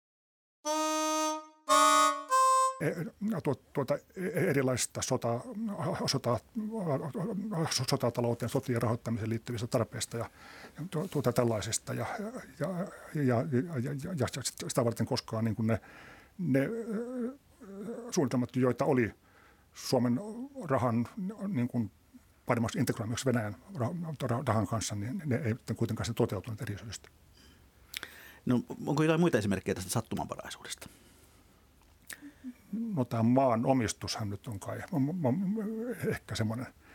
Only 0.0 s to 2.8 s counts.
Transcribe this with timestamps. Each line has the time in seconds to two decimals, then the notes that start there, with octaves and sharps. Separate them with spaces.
0.66 D#4
1.70 D4 D#5 C#6
2.31 C5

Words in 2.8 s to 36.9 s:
e, tuota, erilaisista sota, sota, sotatalouteen, sotien rahoittamiseen liittyvistä tarpeista ja tuota, tällaisista. Ja, ja, ja, ja, ja, sitä varten koskaan niin ne, ne suunnitelmat, joita oli Suomen rahan niin kuin paremmaksi integroimiseksi Venäjän rahan kanssa, niin ne ei kuitenkaan se toteutunut eri syystä. No, onko jotain muita esimerkkejä tästä sattumanvaraisuudesta? No tämä maan omistushan nyt on kai ehkä semmoinen,